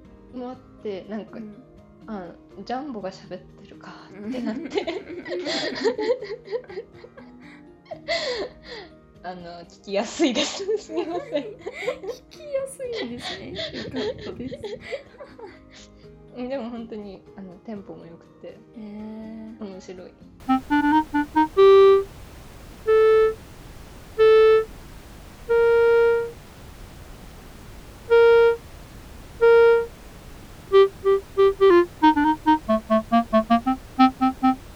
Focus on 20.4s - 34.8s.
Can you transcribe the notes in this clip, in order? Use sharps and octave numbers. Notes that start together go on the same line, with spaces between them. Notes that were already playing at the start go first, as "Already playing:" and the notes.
C4
D4
D4
D#4
D4
D#4
G4
A4
A4
A#4
A#4
A#4
G4
G4
G4
G4
F4
D#4
D4
D#4
D#4
A3
A3
A#3
A3
A#3
C4
C4
C4
C4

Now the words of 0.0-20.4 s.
思ってなんか、ばうんあジャンボが喋ってるかってなって、あの聞きやすいです。すいません。聞きやすいです。ねよかったです。うんでも本当にあのテンポも良くてへえ面白い。